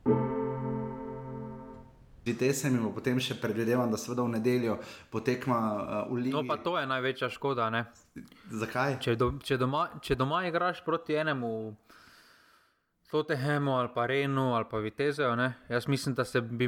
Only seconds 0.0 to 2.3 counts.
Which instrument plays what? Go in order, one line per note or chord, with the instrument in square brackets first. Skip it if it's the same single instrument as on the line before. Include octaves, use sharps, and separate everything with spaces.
[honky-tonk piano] C3 A3 A4